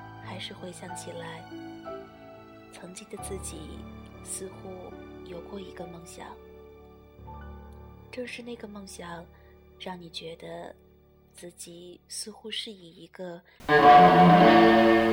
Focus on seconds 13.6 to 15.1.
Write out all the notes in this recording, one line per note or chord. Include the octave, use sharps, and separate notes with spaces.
D3
A2
A#2
F2
E2
F2
G2
A2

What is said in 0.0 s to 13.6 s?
还是回想起来，曾经的自己，似乎有过一个梦想。正是那个梦想，让你觉得自己似乎是以一个